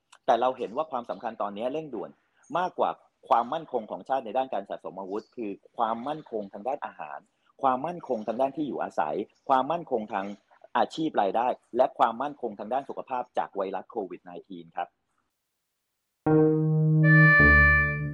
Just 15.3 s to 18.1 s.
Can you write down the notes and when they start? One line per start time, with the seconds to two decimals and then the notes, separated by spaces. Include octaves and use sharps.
16.26 D#3
17.04 D5
17.39 D2